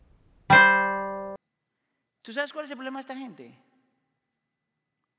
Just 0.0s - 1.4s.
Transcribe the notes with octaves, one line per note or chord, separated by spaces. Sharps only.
G3 C5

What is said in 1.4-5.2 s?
¿Tú sabes cuál es el problema de esta gente?